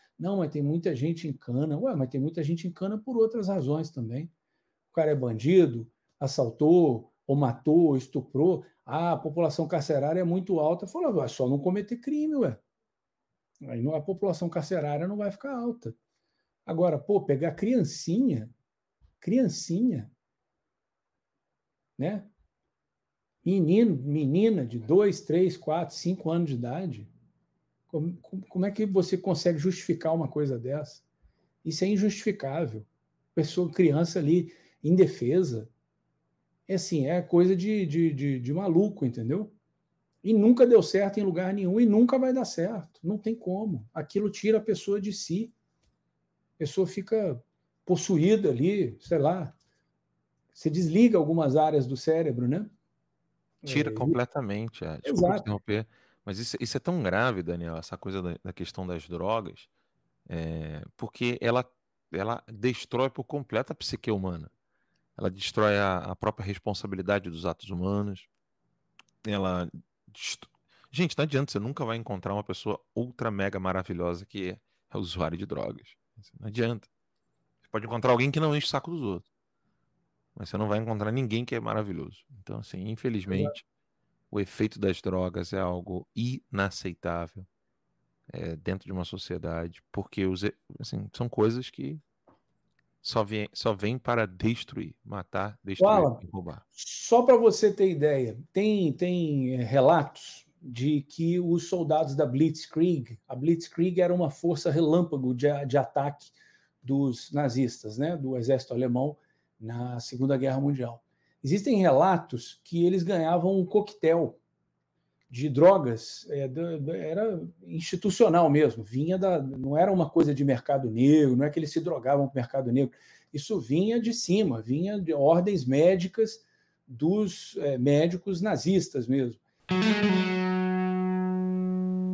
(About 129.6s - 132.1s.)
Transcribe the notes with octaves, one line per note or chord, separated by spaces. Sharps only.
F#3
A3
G#3
G#3
F#3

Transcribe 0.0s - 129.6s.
Não, mas tem muita gente em cana. Ué, mas tem muita gente em cana por outras razões também. O cara é bandido, assaltou, ou matou, ou estuprou, ah, a população carcerária é muito alta. Falou, é só não cometer crime, ué. Aí a população carcerária não vai ficar alta. Agora, pô, pegar criancinha, criancinha, né? Menino, menina de 2, 3, 4, 5 anos de idade. Como, como é que você consegue justificar uma coisa dessa? Isso é injustificável. Pessoa, criança ali, indefesa, é assim, é coisa de, de, de, de maluco, entendeu? E nunca deu certo em lugar nenhum e nunca vai dar certo. Não tem como. Aquilo tira a pessoa de si. A pessoa fica possuída ali, sei lá. Você desliga algumas áreas do cérebro, né? Tira é, completamente. É. Desculpa interromper. Mas isso, isso, é tão grave, Daniel, essa coisa da, da questão das drogas, é, porque ela, ela destrói por completo a psique humana ela destrói a, a própria responsabilidade dos atos humanos. Ela. Gente, não adianta, você nunca vai encontrar uma pessoa ultra mega maravilhosa que é, é usuário de drogas. Não adianta. Você pode encontrar alguém que não enche o saco dos outros. Mas você não vai encontrar ninguém que é maravilhoso. Então, assim, infelizmente, é. o efeito das drogas é algo inaceitável é, dentro de uma sociedade, porque os, assim, são coisas que só vem, só vem para destruir, matar, destruir Fala, e roubar. Só para você ter ideia, tem, tem é, relatos de que os soldados da Blitzkrieg, a Blitzkrieg era uma força relâmpago de, de ataque dos nazistas, né, do exército alemão na Segunda Guerra Mundial. Existem relatos que eles ganhavam um coquetel de drogas é, era institucional mesmo, vinha da, não era uma coisa de mercado negro, não é que eles se drogavam para mercado negro, isso vinha de cima, vinha de ordens médicas dos é, médicos nazistas mesmo.